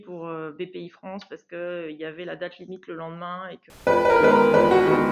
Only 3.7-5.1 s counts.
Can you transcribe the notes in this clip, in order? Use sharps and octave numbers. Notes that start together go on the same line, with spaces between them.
F2 B4
B4
A#4
D#3 G#3 B3 B4
A#4
F2 B4
F#4
D#3 G#3 B3 F#4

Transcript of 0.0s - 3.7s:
pour BPI France parce que il y avait la date limite le lendemain et que